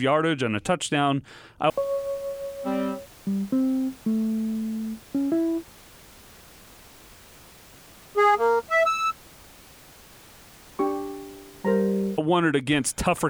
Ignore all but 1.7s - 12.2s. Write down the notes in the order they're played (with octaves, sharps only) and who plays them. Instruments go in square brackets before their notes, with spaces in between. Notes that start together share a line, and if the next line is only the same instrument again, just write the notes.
[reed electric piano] C#5
[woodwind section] G3 C4
[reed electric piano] G3
C4
A3
C#4
E4
[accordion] G#4
A#3
E5
E6
[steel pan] D4 G4 C#6
[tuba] G3 [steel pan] A#4 C5 A#5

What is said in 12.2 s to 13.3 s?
wondered against tougher